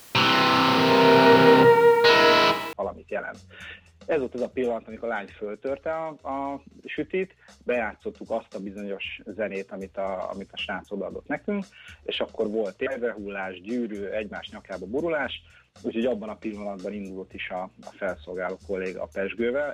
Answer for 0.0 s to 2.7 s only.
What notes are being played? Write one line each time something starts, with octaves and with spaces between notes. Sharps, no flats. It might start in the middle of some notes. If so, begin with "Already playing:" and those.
C3 E3
A#4
G#3 E4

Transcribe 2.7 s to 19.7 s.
valamit jelent. Ez volt az a pillanat, amikor a lány föltörte a, a sütit, bejátszottuk azt a bizonyos zenét, amit a, amit a srác odaadott nekünk, és akkor volt térbehullás, gyűrű, egymás nyakába burulás, Úgyhogy abban a pillanatban indult is a, a felszolgáló kolléga a pesgővel.